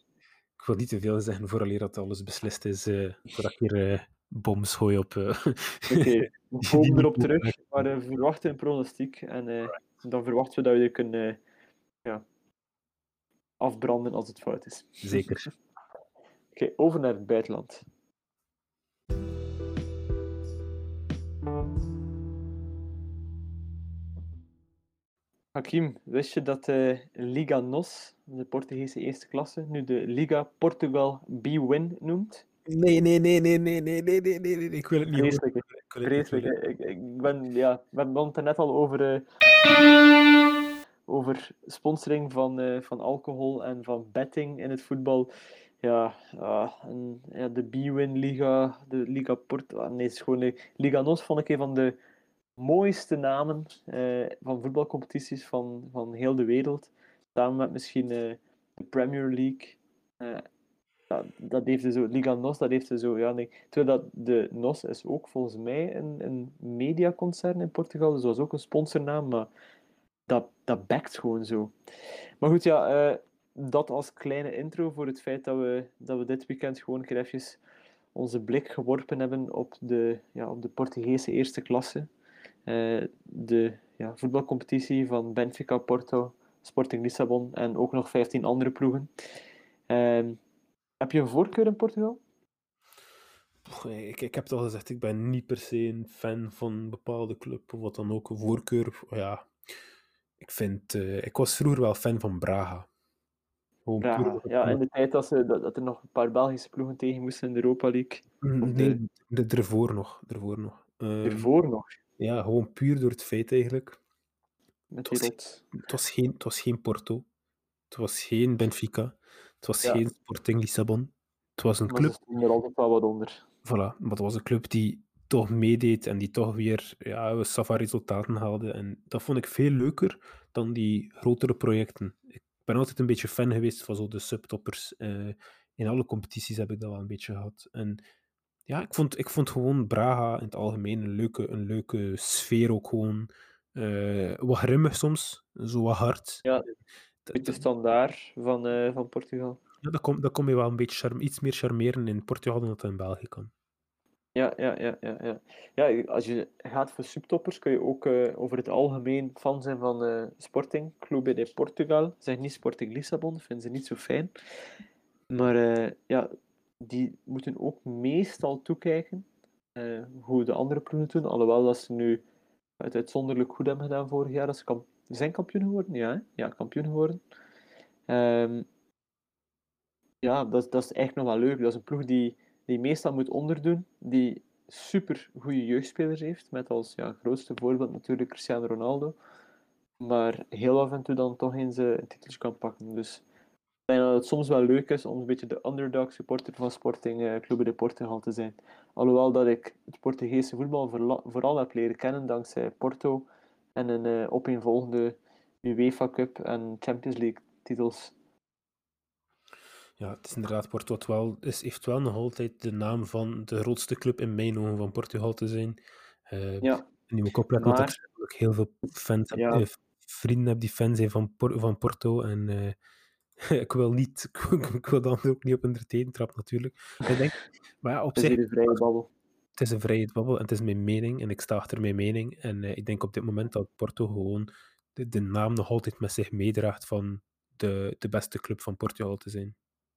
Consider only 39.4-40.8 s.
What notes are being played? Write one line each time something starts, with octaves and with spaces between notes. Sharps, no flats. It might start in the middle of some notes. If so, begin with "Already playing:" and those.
D#5
D4